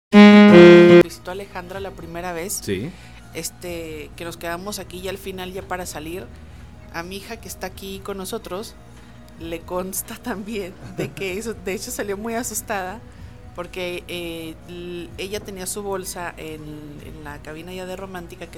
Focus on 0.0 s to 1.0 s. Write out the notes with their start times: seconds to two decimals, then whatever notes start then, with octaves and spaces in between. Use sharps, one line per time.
0.14 G#3
0.50 F3